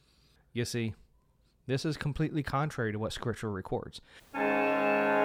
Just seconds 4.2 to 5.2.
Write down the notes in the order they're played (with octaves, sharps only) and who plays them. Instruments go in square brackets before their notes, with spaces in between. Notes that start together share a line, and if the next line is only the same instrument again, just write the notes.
[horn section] G#2 D#3 G#3 C#4 A5